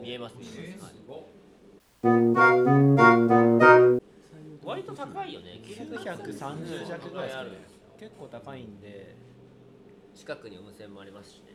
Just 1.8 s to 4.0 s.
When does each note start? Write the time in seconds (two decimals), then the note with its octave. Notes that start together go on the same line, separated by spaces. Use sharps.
2.04 A#2 B3
2.35 B2 F#4 A#4 F5
2.66 C#3 B3
2.97 A#2 F#4 A#4 F5
3.30 A#2 B3
3.60 B2 D#4 A#4 D#5